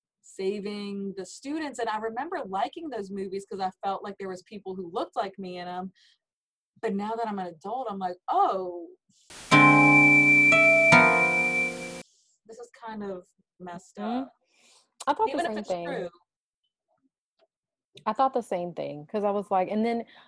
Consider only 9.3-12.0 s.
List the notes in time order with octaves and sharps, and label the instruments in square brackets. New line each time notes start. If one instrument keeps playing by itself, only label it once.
[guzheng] D3 G#3 C4 [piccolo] D7
[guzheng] E5
F3 B3 A#4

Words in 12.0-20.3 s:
this is kind of messed mm-hmm. up i thought Even the same thing true. i thought the same thing because i was like and then